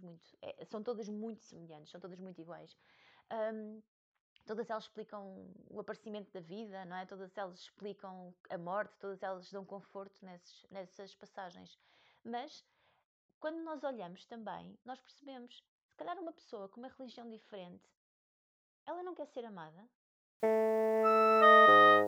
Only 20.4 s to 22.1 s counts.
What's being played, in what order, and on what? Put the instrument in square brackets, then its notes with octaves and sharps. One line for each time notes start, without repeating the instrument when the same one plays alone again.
[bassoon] A3
[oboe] E6
D#5
[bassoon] G#2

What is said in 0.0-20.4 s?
muito, é, são todas muito semelhantes, são todas muito iguais. Um, todas elas explicam o aparecimento da vida, não é? Todas elas explicam a morte, todas elas dão conforto nesses, nessas passagens. Mas quando nós olhamos também, nós percebemos, se calhar uma pessoa com uma religião diferente, ela não quer ser amada,